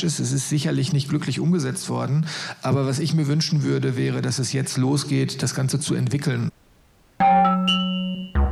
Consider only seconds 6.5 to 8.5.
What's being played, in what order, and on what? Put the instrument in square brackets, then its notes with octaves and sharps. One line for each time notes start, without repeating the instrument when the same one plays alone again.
[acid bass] F#3 [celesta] G5
[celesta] E6
F7 F#7
[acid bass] C#2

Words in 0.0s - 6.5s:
ist. Es ist sicherlich nicht glücklich umgesetzt worden. Aber was ich mir wünschen würde, wäre, dass es jetzt losgeht, das Ganze zu entwickeln